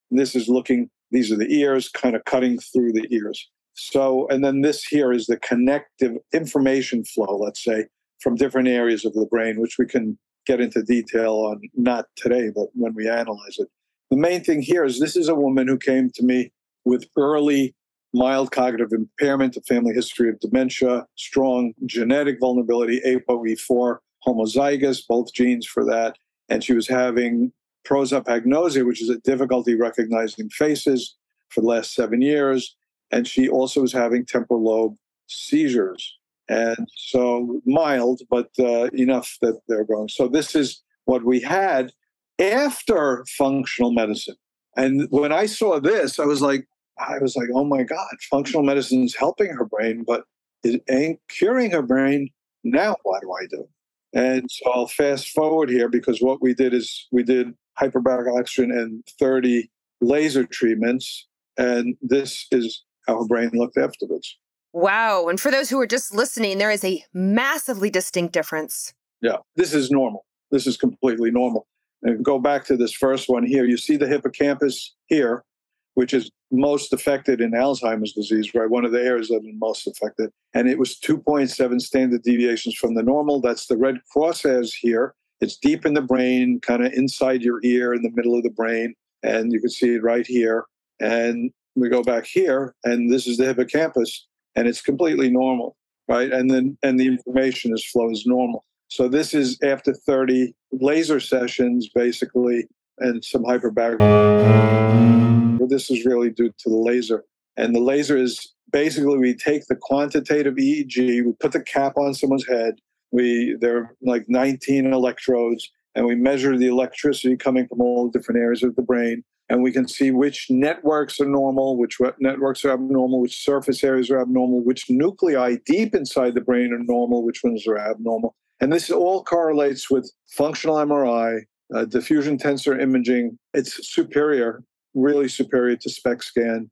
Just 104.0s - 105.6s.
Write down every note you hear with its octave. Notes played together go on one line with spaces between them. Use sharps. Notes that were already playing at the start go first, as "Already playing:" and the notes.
Already playing: G#2
A2
A#2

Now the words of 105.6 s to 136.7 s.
But this is really due to the laser. And the laser is basically we take the quantitative EEG, we put the cap on someone's head. We there are like 19 electrodes, and we measure the electricity coming from all different areas of the brain and we can see which networks are normal, which networks are abnormal, which surface areas are abnormal, which nuclei deep inside the brain are normal, which ones are abnormal. And this all correlates with functional MRI, uh, diffusion tensor imaging. It's superior, really superior to SPECT scan.